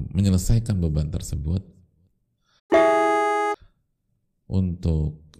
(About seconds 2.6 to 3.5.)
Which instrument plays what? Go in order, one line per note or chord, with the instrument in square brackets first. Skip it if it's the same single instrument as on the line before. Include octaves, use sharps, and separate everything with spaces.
[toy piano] E4 G4 E5 [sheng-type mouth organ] G#4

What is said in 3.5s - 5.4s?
untuk